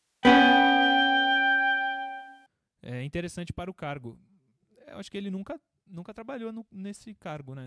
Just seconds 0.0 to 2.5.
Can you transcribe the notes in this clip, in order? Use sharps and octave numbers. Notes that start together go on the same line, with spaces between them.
B3 C#4 G5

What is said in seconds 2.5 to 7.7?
é, interessante para o cargo. Eu acho que ele nunca, nunca trabalhou no, nesse cargo, né?